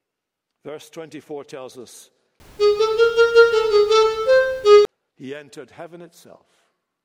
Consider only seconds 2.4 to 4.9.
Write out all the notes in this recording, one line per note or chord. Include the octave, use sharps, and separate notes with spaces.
G#4
A4
A#4
A#4
A#4
A4
G#4
A4
C5
G#4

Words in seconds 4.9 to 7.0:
he entered heaven itself,